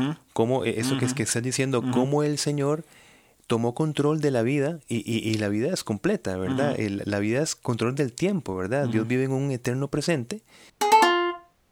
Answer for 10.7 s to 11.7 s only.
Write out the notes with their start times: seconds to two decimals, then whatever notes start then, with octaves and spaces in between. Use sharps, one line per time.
10.81 G#4
10.92 A4
11.02 F4